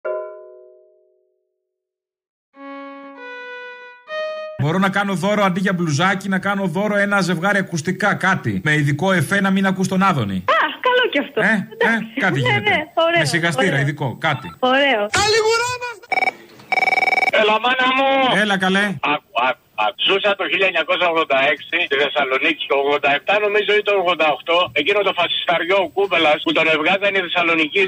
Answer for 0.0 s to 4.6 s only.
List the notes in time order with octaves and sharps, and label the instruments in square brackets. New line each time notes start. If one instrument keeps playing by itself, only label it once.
[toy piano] F#4 G#4 B4 C5 D#5
[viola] C#4
B4
D#5